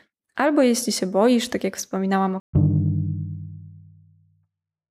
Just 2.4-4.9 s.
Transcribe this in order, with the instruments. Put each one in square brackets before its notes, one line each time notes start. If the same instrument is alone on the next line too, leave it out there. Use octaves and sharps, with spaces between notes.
[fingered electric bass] G2 D3 D#3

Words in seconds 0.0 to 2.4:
Albo jeśli się boisz, tak jak wspominałam o